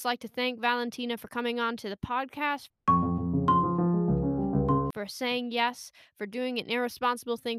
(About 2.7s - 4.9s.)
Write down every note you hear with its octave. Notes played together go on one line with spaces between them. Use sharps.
F2 C#6
F2
F2
C#3
F3 C6
F3
F3
G#3
C#2
C#4
G3
C#2
C#3 C6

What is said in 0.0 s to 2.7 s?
like to thank Valentina for coming on to the podcast,